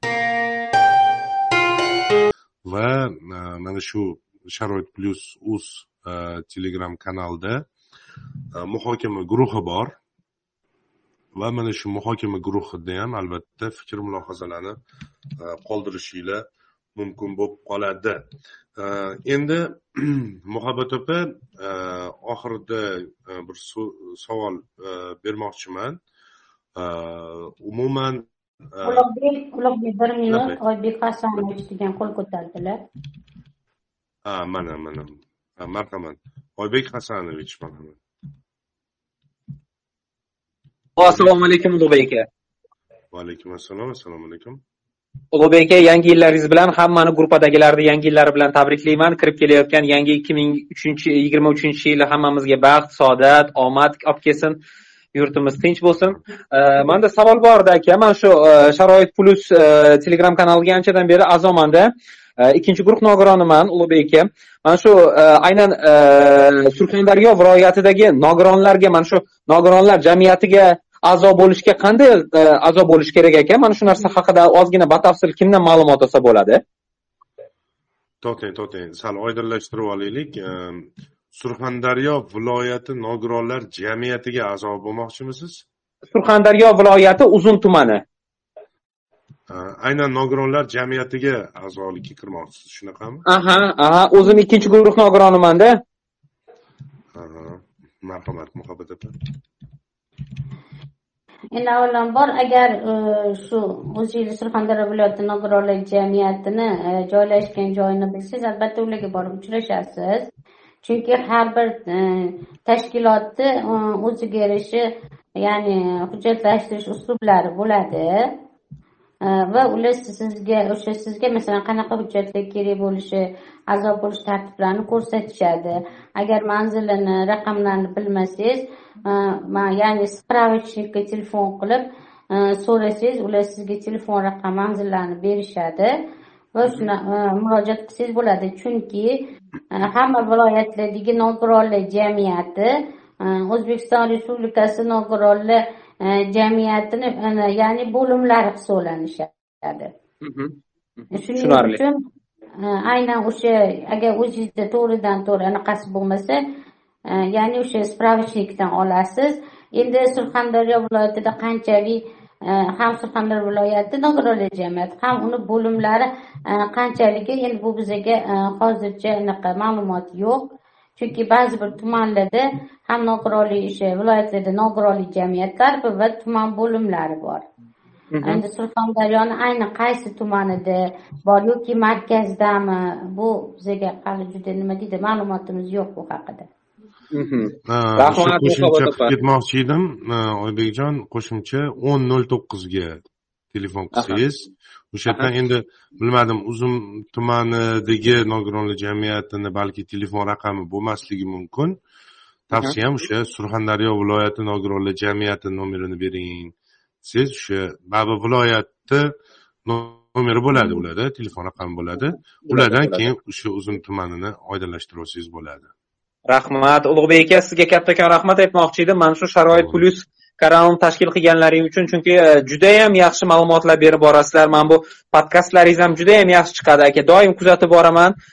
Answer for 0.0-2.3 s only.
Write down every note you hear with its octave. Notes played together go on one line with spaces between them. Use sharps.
A#3
G5
F4
F#5
G#3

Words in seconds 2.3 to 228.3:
Va e, mana shu sharoit plyus uz e, telegram kanalida muhokama guruhi bor va mana shu muhokama guruhida ham albatta fikr mulohazalarni qoldirishinglar mumkin bo'lib qoladi endi muhabbat opa oxirida bir savol bermoqchiman umuman ulug'bek ulug'bek bir minut oybek hasanovich degan qo'l ko'tardilar. Ha mana mana marhamat oybek hasanovich marhamat assalomu alaykum ulug'bek aka va alaykum assalom assalomu alaykum. Ulug'bek aka yangi yillaringiz bilan hammani gruppadagilarni yangi yillari bilan tabriklayman. Kirib kelayotgan yangi ikki ming uchinchi yigirma uchinchi yili hammamizga baxt saodat omad olib kelsin. Yurtimiz tinch bo'lsin. Manda savol bor edi aka. Mana shu e, sharoit plus e, telegram kanaliga anchadan beri a'zomanda ikkinchi guruh nogironiman ulug'bek aka mana shu aynan surxondaryo viloyatidagi nogironlarga mana shu nogironlar jamiyatiga a'zo bo'lishga qanday a'zo bo'lish kerak ekan mana shu narsa haqida ozgina batafsil kimdan ma'lumot olsa bo'ladi to'xtang to'xtang sal oydinlashtirib olaylik surxondaryo viloyati nogironlar jamiyatiga a'zo bo'lmoqchimisiz surxondaryo viloyati uzun tumani aynan nogironlar jamiyatiga a'zolikka kirmoqchisiz shunaqami? Aha aha o'zim ikkinchi guruh nogironimanda. Marhamat muhabbat opa endi avvalambor agar e, shu o'zingiz surxondaryo viloyati nogironlar jamiyatini e, joylashgan joyini bilsangiz albatta ularga borib uchrashasiz. Chunki har bir e, tashkilotni o'ziga yarasha ya'ni hujjatlashtirish uslublari bo'ladi va ular sizga o'sha sizga masalan qanaqa hujjatlar kerak bo'lishi a'zo bo'lish tartiblarini ko'rsatishadi agar manzilini raqamlarini bilmasangiz ya'ni справочникка telefon qilib so'rasangiz ular sizga telefon raqam manzillarni berishadi va shuna murojaat qilsangiz bo'ladi chunki hamma viloyatlardagi nogironlar jamiyati o'zbekiston respublikasi nogironlar jamiyatini ya'ni bo'limlari hisoblanishadi. Shuning uchun aynan o'sha agar o'zingizda to'g'ridan to'g'ri anaqasi bo'lmasa ya'ni o'sha справочникdan olasiz. Endi surxondaryo viloyatida qanchalik ham surxondaryo viloyati nogironlar jamiyati ham uni bo'limlari qanchaligi endi bu bizaga hozircha anaqa ma'lumot yo'q chunki ba'zi bir tumanlarda ham nogironlik o'sha viloyatlarda nogironlik jamiyatlari va tuman bo'limlari bor. Endi surxondaryoni ayni qaysi tumanida bor yoki markazdami bu bizaga hali juda nima deydi ma'lumotimiz yo'q bu haqida. Rahmat qo'shimcha qilib ketmoqchi edim. Oybekjon qo'shimcha o'n nol to'qqizga telefon qilsangiz o'sha yerdan endi bilmadim uzum tumanidagi nogironlar jamiyatini balki telefon raqami bo'lmasligi mumkin. Tavsiyam o'sha surxondaryo viloyati nogironlar jamiyati nomerini bering. Desangiz o'sha baribir viloyatni nomeri bo'ladi ularda telefon raqami bo'ladi. Ulardan keyin o'sha uzum tumanini oydinlashtirib olsangiz bo'ladi. Rahmat. Ulug'bek aka sizga kattakon rahmat aytmoqchi edim. Mana shu sharoit plyus kanalini tashkil qilganlaring uchun chunki e, judayam yaxshi ma'lumotlar berib borasizlar. Mana bu podkastlaringiz ham judayam yaxshi chiqadi. Aka doim kuzatib boraman.